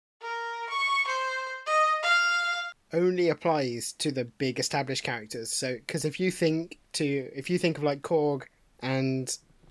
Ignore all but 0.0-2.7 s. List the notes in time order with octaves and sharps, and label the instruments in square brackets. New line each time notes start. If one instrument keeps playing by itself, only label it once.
[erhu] A#4
C#6
C5
D#5
F5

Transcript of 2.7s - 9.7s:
only applies to the big established characters. So, because if you think to if you think of like Korg and